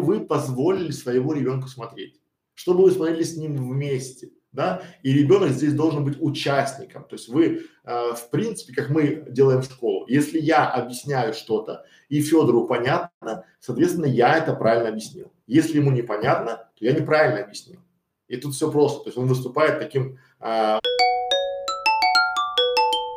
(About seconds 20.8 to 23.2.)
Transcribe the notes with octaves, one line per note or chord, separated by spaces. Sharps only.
B4
F#5
C#5
E6
A5
F#5
F6
D6
B4
A5
G7